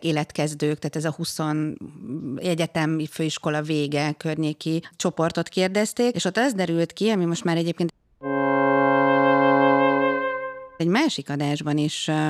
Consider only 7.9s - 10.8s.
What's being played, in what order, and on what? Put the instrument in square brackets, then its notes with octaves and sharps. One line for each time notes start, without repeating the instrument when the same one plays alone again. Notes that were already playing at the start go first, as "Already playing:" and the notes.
[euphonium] C#3 [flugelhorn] C5